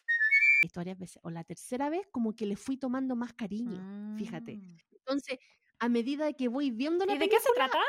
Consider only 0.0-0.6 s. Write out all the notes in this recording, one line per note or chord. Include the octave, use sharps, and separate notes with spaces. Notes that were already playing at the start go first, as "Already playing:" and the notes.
A#6
A6
C#7
D7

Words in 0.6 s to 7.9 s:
visto varias veces, o la tercera vez, como que le fui tomando más cariño, fíjate. Mm. Entonces, a medida que voy viendo la ¿Y de qué se película, trata?